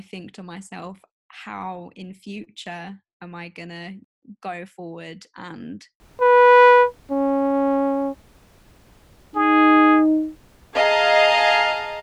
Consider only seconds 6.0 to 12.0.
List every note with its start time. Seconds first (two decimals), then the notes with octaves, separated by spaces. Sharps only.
6.21 B4
7.11 C#4
9.36 D#4 G#4
10.75 G#4 D#5 F5 A5 A#5